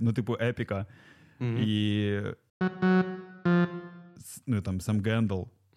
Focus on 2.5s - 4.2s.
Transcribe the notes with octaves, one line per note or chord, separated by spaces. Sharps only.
F#3
F#3
F3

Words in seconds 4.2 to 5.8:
ну, там сам Handle.